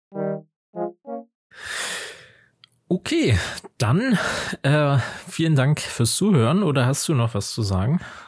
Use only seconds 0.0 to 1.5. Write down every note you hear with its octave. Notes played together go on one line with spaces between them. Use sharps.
D#3 G3
F3 G#3
A#3 C#4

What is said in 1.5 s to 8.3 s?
Okay, dann äh, vielen Dank fürs Zuhören. Oder hast du noch was zu sagen?